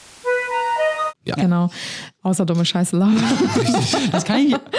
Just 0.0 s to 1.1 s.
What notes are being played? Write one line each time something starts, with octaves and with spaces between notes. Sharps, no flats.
B4
A#5
D#5
D#6